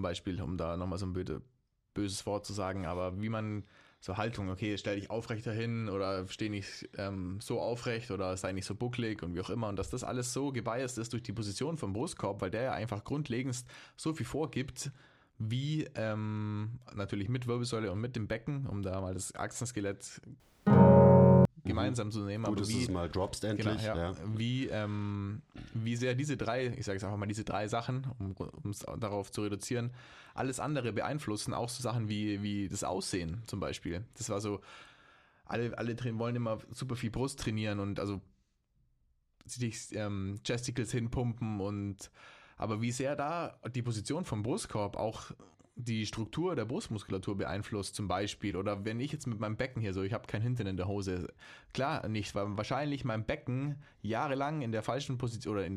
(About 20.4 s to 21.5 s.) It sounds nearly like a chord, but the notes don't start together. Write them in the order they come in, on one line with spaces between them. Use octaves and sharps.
G#3 C3 F#2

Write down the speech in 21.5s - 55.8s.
gemeinsam zu nehmen. Gut, aber dass wie, du es mal droppst genau, endlich. ja, ja. Wie, ähm, wie sehr diese drei, ich sage es einfach mal, diese drei Sachen, um es darauf zu reduzieren, alles andere beeinflussen, auch so Sachen wie, wie das Aussehen zum Beispiel. Das war so, alle, alle wollen immer super viel Brust trainieren und also sich ähm, Chesticles hinpumpen und aber wie sehr da die Position vom Brustkorb auch die Struktur der Brustmuskulatur beeinflusst zum Beispiel oder wenn ich jetzt mit meinem Becken hier so, ich habe kein Hintern in der Hose, klar nicht, weil wahrscheinlich mein Becken jahrelang in der falschen Position oder in